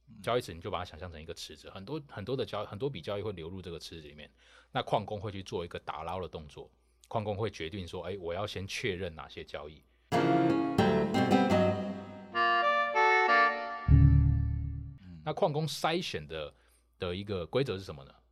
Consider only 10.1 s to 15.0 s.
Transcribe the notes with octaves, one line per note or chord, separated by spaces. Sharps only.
C#3 E3 F3 A#3 D4
C#4
D2 F#3 G3 A3 G5
B2 G3 C4
G3 B3 C4
G2 F#3 D#5
A#3 F4
D5
F#4 A4
A#3 D4
D1 C#3